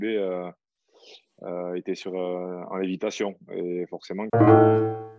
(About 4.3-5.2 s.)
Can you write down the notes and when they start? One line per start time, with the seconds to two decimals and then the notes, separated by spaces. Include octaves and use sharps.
4.33 A#2
4.40 G#2
4.47 A2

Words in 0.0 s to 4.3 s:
euh, euh, était sur, euh, en lévitation. Et forcément,